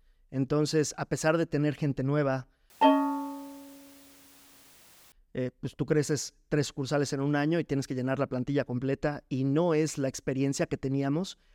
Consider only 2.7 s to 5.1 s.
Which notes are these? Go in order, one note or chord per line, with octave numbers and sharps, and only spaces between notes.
C#4 D#5 A5